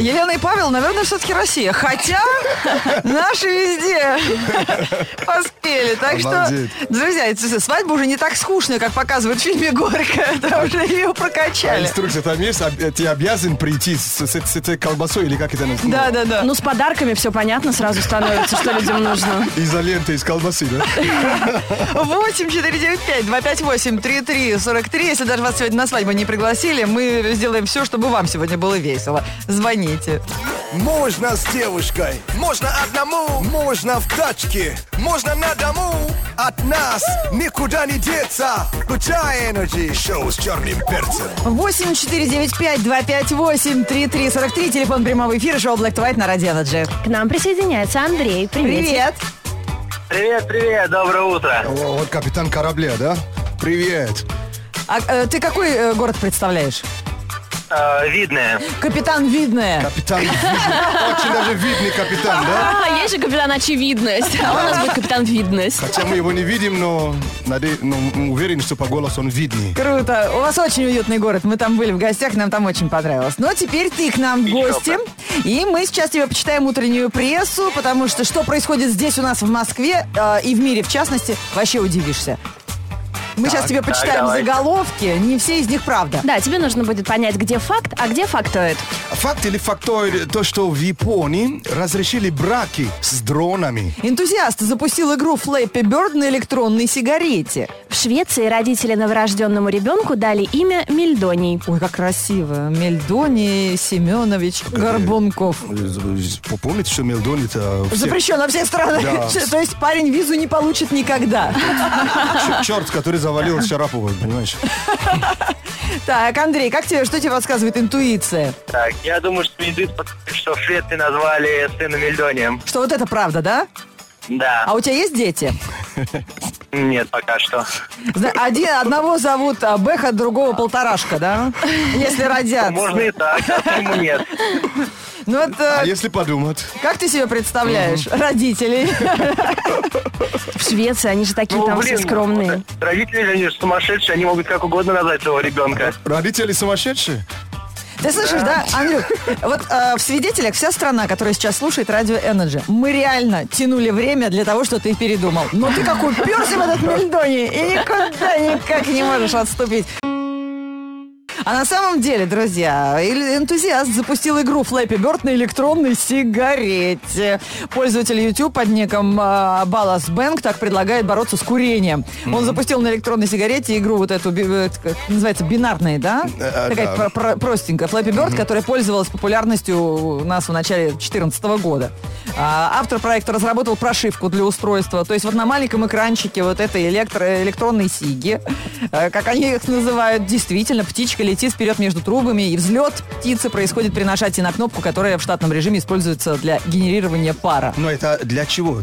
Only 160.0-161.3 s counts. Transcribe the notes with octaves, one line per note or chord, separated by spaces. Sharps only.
C#4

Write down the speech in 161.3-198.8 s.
А на самом деле, друзья, энтузиаст запустил игру Flappy Bird на электронной сигарете. Пользователь YouTube под ником э, Bank так предлагает бороться с курением. Он запустил на электронной сигарете игру вот эту, э, как называется, бинарная, да? Э, Такая да. про- про- простенькая Flappy Bird, которая пользовалась популярностью у нас в начале 2014 года. А, автор проекта разработал прошивку для устройства. То есть вот на маленьком экранчике вот этой электро- электронной сиги, э, как они их называют, действительно птичка летит вперед между трубами, и взлет птицы происходит при нажатии на кнопку, которая в штатном режиме используется для генерирования пара. Но это для чего?